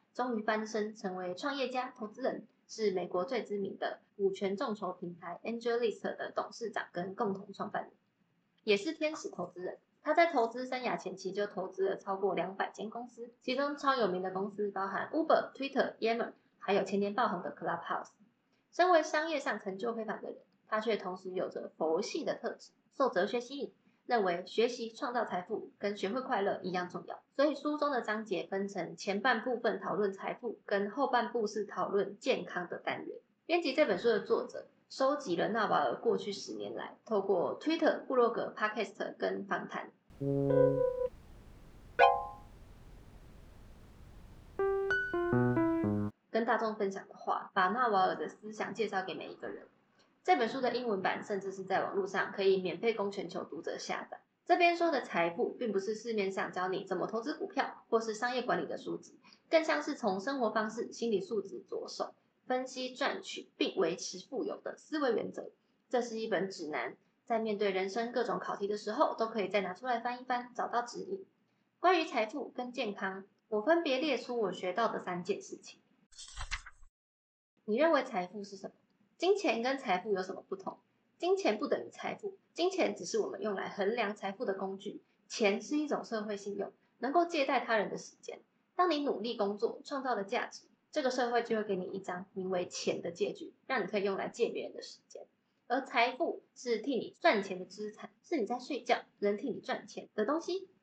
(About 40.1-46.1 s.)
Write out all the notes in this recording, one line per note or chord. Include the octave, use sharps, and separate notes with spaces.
C#3
B4 C5
B4 C#5 F5 G5 G#5 C6
G4
F#6
F4
B2
E4
G#2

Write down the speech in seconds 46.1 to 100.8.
跟大众分享的话，把纳瓦尔的思想介绍给每一个人。这本书的英文版甚至是在网络上可以免费供全球读者下载。这边说的财富，并不是市面上教你怎么投资股票或是商业管理的书籍，更像是从生活方式、心理素质着手，分析赚取并维持富有的思维原则。这是一本指南，在面对人生各种考题的时候，都可以再拿出来翻一翻，找到指引。关于财富跟健康，我分别列出我学到的三件事情。你认为财富是什么？金钱跟财富有什么不同？金钱不等于财富，金钱只是我们用来衡量财富的工具。钱是一种社会信用，能够借贷他人的时间。当你努力工作，创造了价值，这个社会就会给你一张名为钱的借据，让你可以用来借别人的时间。而财富是替你赚钱的资产，是你在睡觉，人替你赚钱的东西。